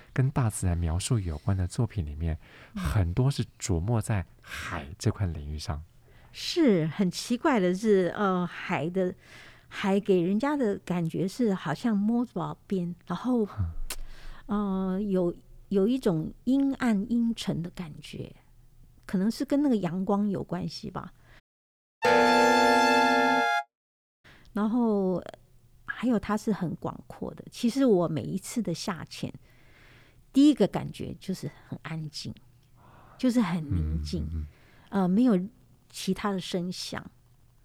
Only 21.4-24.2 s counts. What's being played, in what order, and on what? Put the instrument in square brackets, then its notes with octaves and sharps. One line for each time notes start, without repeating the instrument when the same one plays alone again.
[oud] F2 B3 [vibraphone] A#4 D5 [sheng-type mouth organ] F5 G#5 [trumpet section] A5